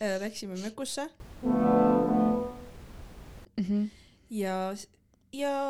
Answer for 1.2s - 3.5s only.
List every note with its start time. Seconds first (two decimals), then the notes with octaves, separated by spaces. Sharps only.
1.44 D2 D3 F3 A3 B3
2.04 A3 B3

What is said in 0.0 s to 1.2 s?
läksime mökusse